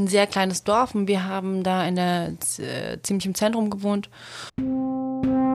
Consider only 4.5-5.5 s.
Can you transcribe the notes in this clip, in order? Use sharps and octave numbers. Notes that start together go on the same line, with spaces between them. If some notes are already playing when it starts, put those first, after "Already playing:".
C4
C4